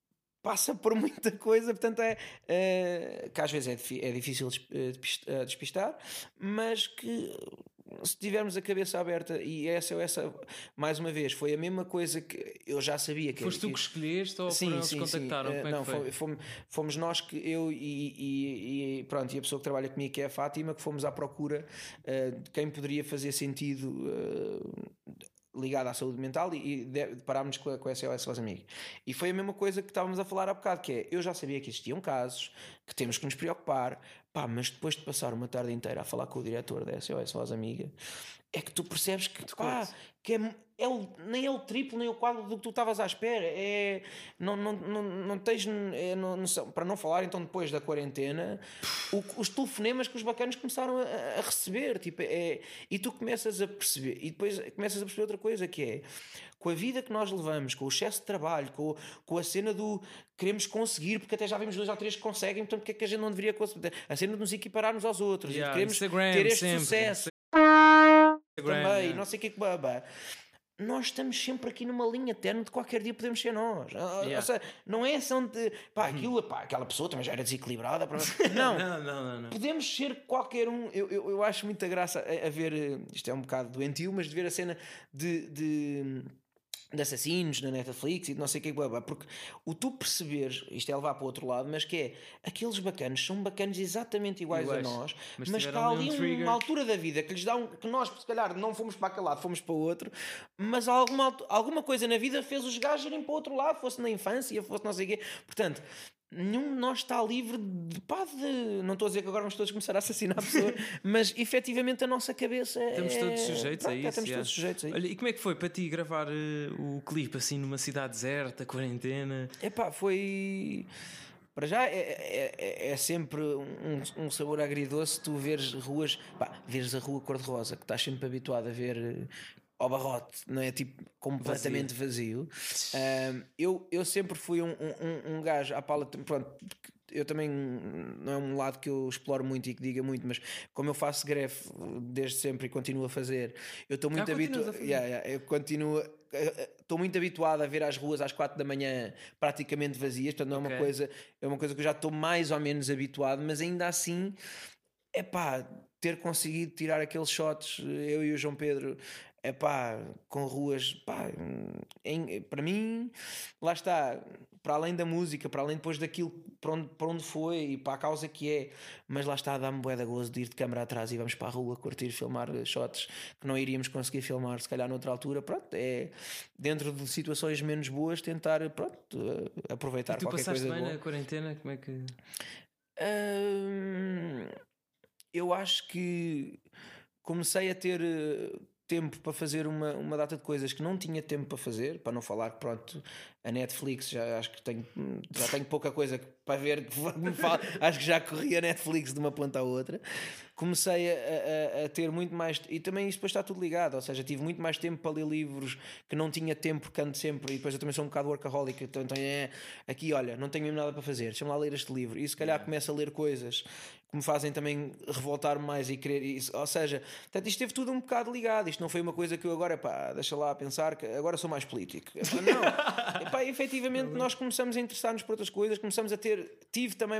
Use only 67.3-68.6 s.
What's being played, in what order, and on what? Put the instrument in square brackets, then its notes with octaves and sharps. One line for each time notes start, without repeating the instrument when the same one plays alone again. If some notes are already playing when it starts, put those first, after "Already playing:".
[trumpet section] D#4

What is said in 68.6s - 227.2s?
Instagram, também, yeah. não sei o que é que baba. Nós estamos sempre aqui numa linha terna de qualquer dia podemos ser nós. Ah, Ou Yeah. seja, não é ação de pá, aquilo, pá, aquela pessoa também já era desequilibrada. pá. Não, Não, não, não, não. podemos ser qualquer um. Eu, eu, eu acho muita graça a, a ver. eh, Isto é um bocado doentio, mas de ver a cena de. de de assassinos na Netflix e de não sei o que, porque o tu perceberes, isto é levar para o outro lado, mas que é aqueles bacanos são bacanos exatamente iguais, Iguais. a nós, Mas mas, que tiveram há ali um trigger. uma altura da vida que lhes dá um, que nós, se calhar, não fomos para aquele lado, fomos para o outro, mas alguma, altu- alguma coisa na vida fez os gajos irem para o outro lado, fosse na infância, fosse não sei o quê. Portanto, nenhum de nós está livre de, pá, de. Não estou a dizer que agora vamos todos começar a assassinar pessoas, mas efetivamente a nossa cabeça é. Estamos todos sujeitos Pronto, a é, isso. Estamos já. todos sujeitos a isso. Olha, e como é que foi para ti gravar eh, o clipe assim numa cidade deserta, quarentena? Epá, foi. Para já é, é, é- é sempre um, um sabor agridoce tu veres ruas, pá, veres a rua cor-de-rosa, que estás sempre habituado a ver eh, ao barrote, não é? Tipo, completamente vazio. Um, eu, eu sempre fui um, um, um gajo à pala, pronto, eu também não é um lado que eu exploro muito e que diga muito, mas como eu faço greve desde sempre e continuo a fazer, eu estou muito habituado. Yeah, yeah, eu continuo. Estou muito habituado a ver as ruas às quatro da manhã praticamente vazias, portanto não é uma coisa, é uma coisa que eu já estou mais ou menos habituado, mas ainda assim é pá, ter conseguido tirar aqueles shots, eu e o João Pedro, é pá, com ruas, pá, em, para mim, lá está, para além da música, para além depois daquilo para onde, para onde foi e para a causa que é, mas lá está, dá-me bué da gozo de ir de câmara atrás e vamos para a rua curtir, filmar shots que não iríamos conseguir filmar se calhar noutra altura, pronto, é dentro de situações menos boas tentar, pronto, aproveitar e tu qualquer coisa bem boa. na quarentena, como é que... Hum, eu acho que comecei a ter tempo para fazer uma, uma data de coisas que não tinha tempo para fazer, para não falar que pronto, a Netflix já acho que tenho, já tenho pouca coisa para ver, acho que já corri a Netflix de uma ponta à outra. Comecei a, a, a, ter muito mais, e também isso depois está tudo ligado, ou seja, tive muito mais tempo para ler livros que não tinha tempo porque ando sempre, e depois eu também sou um bocado workaholic, então, então é aqui, olha, não tenho mesmo nada para fazer, deixa-me lá ler este livro, e se calhar começo a ler coisas que me fazem também revoltar mais e querer isso. Ou seja, portanto, isto teve tudo um bocado ligado. Isto não foi uma coisa que eu agora, pá, deixa lá pensar que agora sou mais político. Não, epá, efetivamente nós começamos a interessar-nos por outras coisas, começamos a ter, tive também